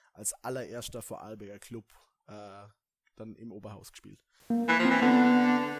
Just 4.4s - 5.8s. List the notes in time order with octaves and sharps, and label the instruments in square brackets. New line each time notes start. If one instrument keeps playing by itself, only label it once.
[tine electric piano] A#3
[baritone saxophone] E3
F3
[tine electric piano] C4
[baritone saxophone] E3
[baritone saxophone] D3 [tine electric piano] B3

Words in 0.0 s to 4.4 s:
als allererster Vorarlberger Club äh, dann im Oberhaus gespielt.